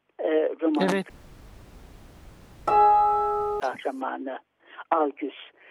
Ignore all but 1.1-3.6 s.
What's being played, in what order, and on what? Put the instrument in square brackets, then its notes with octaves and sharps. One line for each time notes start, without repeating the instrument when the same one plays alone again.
[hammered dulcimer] G#4 E5